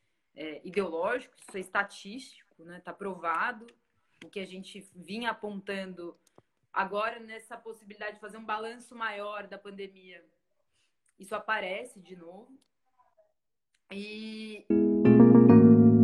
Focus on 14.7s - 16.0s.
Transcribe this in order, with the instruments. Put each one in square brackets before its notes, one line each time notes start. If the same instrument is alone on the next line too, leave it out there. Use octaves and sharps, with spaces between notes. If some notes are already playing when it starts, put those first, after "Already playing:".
Already playing: [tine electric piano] G#3 B3 E4 G#4
[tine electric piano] B2 G#3 C4 F4 G#4 [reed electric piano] A3
[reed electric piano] A#3
A#3
[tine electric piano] A2 E3 A3 C#4 F#4 [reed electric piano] A#3